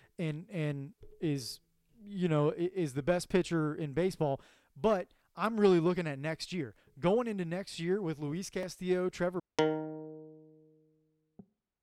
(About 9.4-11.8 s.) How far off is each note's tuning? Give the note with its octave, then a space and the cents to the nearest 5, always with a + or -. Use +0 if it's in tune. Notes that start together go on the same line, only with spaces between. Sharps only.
D#3 +0 A#4 +0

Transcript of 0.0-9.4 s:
and and is you know is the best pitcher in baseball. But I'm really looking at next year, going into next year with Luis Castillo, Trevor